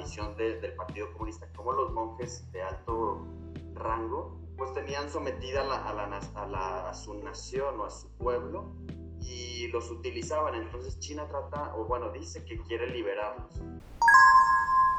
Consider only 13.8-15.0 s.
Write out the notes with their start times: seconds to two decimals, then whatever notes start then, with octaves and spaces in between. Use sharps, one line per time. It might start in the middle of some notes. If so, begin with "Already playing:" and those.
14.02 A#5
14.08 G#6
14.14 C6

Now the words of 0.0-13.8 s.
visión del Partido Comunista, como los monjes de alto rango, pues tenían sometida a, la, a, la, a su nación o a su pueblo y los utilizaban. Entonces China trata, o bueno, dice que quiere liberarlos.